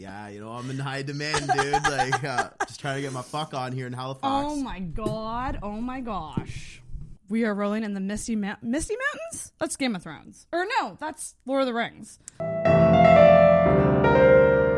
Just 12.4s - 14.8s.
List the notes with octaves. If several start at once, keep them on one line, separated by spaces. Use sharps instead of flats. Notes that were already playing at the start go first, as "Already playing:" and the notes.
Already playing: A2 E3 G3 E5
F2 C3 E3 A3 E5
F5
E5
D5
D2 C3 G3
A#4
C5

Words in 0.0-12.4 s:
Yeah, you know I'm in high demand, dude. Like, uh, just trying to get my fuck on here in Halifax. Oh my god! Oh my gosh! We are rolling in the Misty Ma- Misty Mountains. That's Game of Thrones, or no, that's Lord of the Rings.